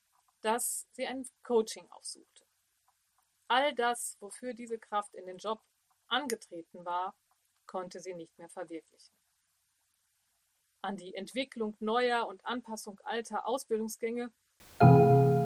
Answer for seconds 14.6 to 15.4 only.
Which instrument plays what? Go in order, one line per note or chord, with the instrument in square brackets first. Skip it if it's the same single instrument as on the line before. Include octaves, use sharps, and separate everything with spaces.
[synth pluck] C3 E3 A3 G#4 F5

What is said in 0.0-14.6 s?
dass sie ein Coaching aufsuchte. All das, wofür diese Kraft in den Job angetreten war, konnte sie nicht mehr verwirklichen. An die Entwicklung neuer und Anpassung alter Ausbildungsgänge